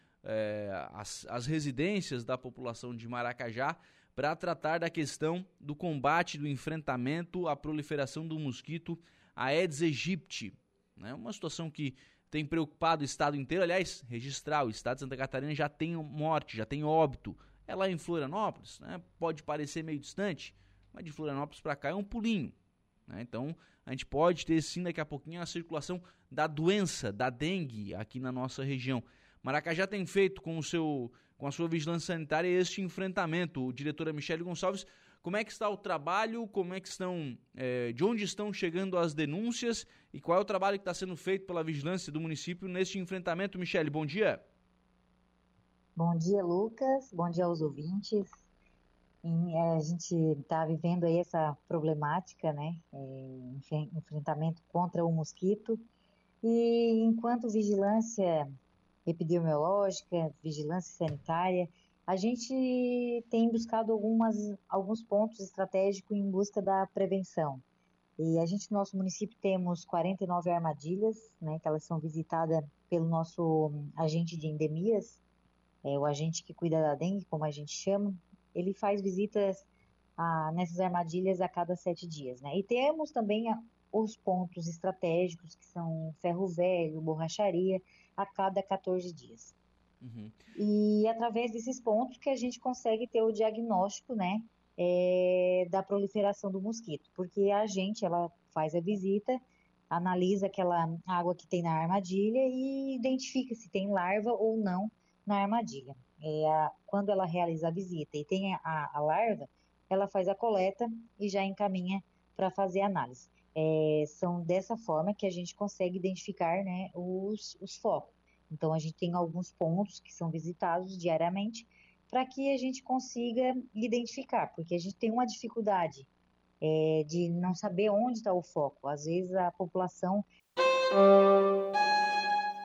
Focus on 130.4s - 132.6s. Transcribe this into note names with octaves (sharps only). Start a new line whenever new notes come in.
C5
G3
G#5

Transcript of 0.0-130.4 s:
é, as, as residências da população de Maracajá para tratar da questão do combate, do enfrentamento à proliferação do mosquito Aedes aegypti. Né? Uma situação que tem preocupado o estado inteiro. Aliás, registrar, o estado de Santa Catarina já tem morte, já tem óbito. É lá em Florianópolis, né? pode parecer meio distante, mas de Florianópolis para cá é um pulinho. Né? Então, a gente pode ter sim daqui a pouquinho a circulação da doença, da dengue aqui na nossa região. Maracajá tem feito com, o seu, com a sua vigilância sanitária este enfrentamento. O diretora Michele Gonçalves, como é que está o trabalho, como é que estão, é, de onde estão chegando as denúncias e qual é o trabalho que está sendo feito pela vigilância do município neste enfrentamento? Michele, bom dia. Bom dia, Lucas. Bom dia aos ouvintes. É, a gente está vivendo aí essa problemática, né? É, enfrentamento contra o mosquito. E enquanto vigilância epidemiológica, vigilância sanitária, a gente tem buscado algumas, alguns pontos estratégicos em busca da prevenção. E a gente, no nosso município, temos 49 armadilhas, né, que elas são visitadas pelo nosso agente de endemias, é, o agente que cuida da dengue, como a gente chama. Ele faz visitas a, nessas armadilhas a cada sete dias. Né? E temos também os pontos estratégicos, que são ferro velho, borracharia, a cada 14 dias. Uhum. E através desses pontos que a gente consegue ter o diagnóstico, né, é, da proliferação do mosquito, porque a gente, ela faz a visita, analisa aquela água que tem na armadilha e identifica se tem larva ou não na armadilha. É a, quando ela realiza a visita e tem a, a larva, ela faz a coleta e já encaminha para fazer a análise. É, são dessa forma que a gente consegue identificar né, os, os focos. Então, a gente tem alguns pontos que são visitados diariamente para que a gente consiga identificar, porque a gente tem uma dificuldade é, de não saber onde está o foco. Às vezes, a população